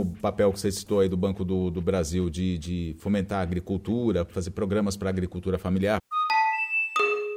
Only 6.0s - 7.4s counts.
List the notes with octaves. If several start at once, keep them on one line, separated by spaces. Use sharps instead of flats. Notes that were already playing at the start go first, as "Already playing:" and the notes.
D#6
A5 B6
E7
G#4 D#6